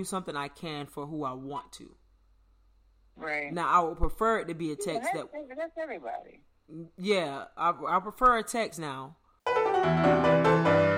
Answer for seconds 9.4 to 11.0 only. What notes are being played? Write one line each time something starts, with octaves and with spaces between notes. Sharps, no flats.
B4
A4
G4
F#4
E2 E4
E4
C3 D4 F#4
E3 B4 D5
E3 A4 C5
G2 B4 D5